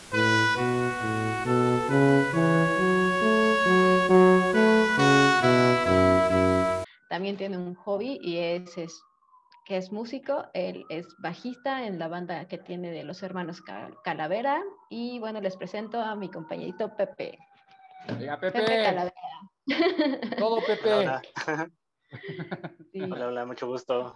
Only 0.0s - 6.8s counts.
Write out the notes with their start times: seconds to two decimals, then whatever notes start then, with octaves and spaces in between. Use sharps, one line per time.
0.13 A2 B4
0.57 B2 F#4
1.01 A2
1.45 B2 A4
1.89 C#3 B4
2.34 E3 C#5
2.78 F#3
3.22 A3
3.66 F#3
4.09 F#3 C#5
4.54 A3 B4
4.98 C#3 F#4
5.42 B2 E4
5.85 F#2 E4
6.29 F#2 E4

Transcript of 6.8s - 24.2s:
también tiene un hobby y es, es que es músico, él es bajista en la banda que tiene de los hermanos Calavera y bueno, les presento a mi compañerito Pepe. Pepe. Pepe Calavera. Todo Pepe. Hola, hola. mucho gusto.